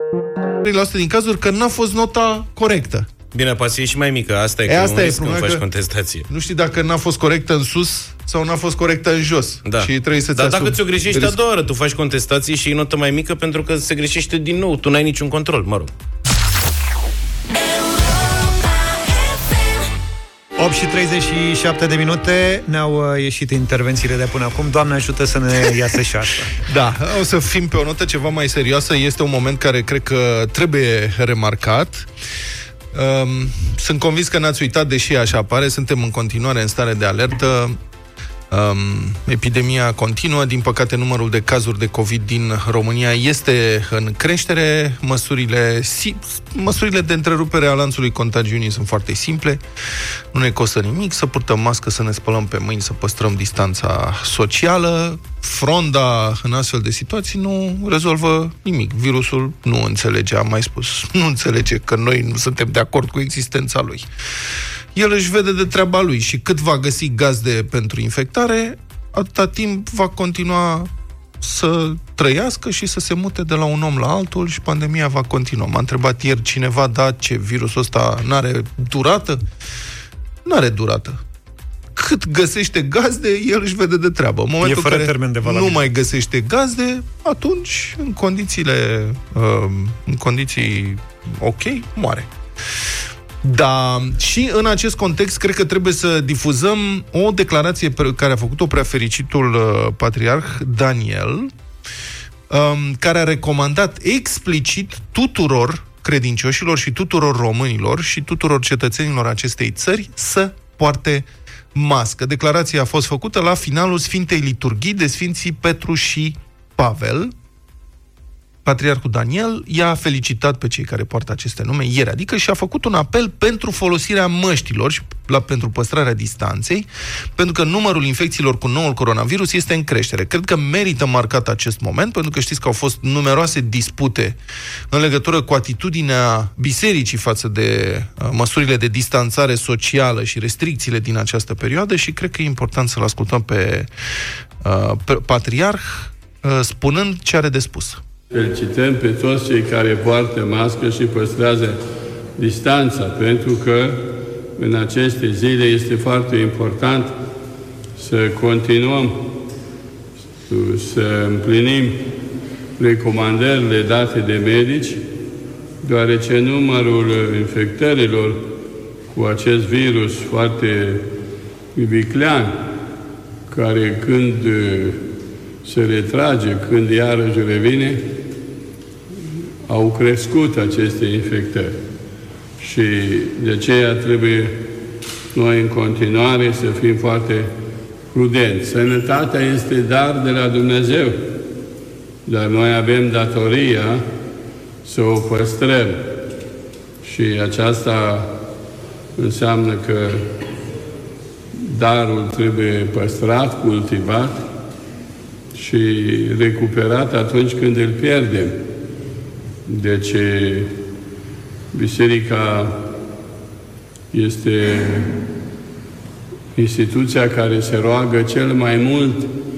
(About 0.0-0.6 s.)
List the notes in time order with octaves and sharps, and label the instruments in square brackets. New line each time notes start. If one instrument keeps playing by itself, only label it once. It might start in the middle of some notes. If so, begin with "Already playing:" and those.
Already playing: [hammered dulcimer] D#3
[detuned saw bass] F3
[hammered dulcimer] D#3 [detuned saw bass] F#3
[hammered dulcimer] C#3